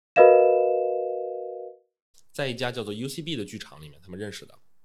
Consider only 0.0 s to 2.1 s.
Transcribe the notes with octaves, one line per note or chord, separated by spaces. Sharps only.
F#4 A#4 B4 D#5 F5 E7